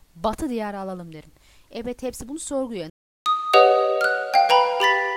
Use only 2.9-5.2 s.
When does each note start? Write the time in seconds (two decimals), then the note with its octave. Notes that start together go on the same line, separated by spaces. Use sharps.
3.26 D#6
3.53 G4 B4 C#5 D#5 F#5 D#6
4.01 F6 F#6
4.34 F5 G5
4.49 B4 G5 A#5 B5
4.80 G4 B5 A6 B6